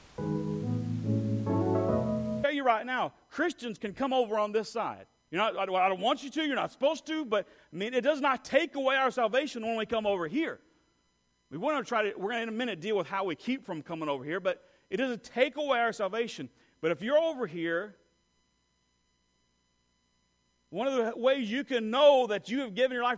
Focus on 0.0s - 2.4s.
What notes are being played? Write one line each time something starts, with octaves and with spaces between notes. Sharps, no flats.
F#2 D#3 G#3 G#4 B4
A2 E3 B3
A2 G#3 C#4
G#2 F#3 C#4 E4 A4 C#5
F#4 A4
C#5 E5
E2 B2 A3 B4 D#5